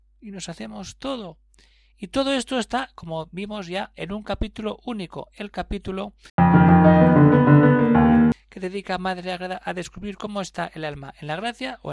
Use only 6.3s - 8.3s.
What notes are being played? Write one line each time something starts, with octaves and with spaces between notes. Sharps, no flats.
F2
D#3
F2
D#4
B3
D3
B3
D3
B3
A#3
D#2
A#3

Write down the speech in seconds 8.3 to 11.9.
que dedica a Madre Agrada a descubrir cómo está el alma, en la gracia o